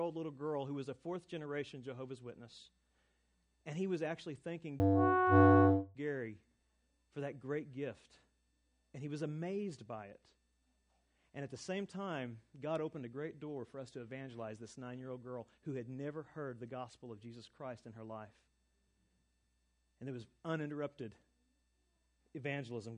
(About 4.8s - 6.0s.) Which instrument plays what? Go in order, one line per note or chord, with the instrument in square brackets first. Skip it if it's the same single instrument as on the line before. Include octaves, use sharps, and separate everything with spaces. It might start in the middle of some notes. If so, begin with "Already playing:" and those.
Already playing: [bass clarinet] G2
[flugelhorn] F#4
[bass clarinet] G2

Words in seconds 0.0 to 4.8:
old little girl, who was a fourth generation Jehovah's Witness. And he was actually thanking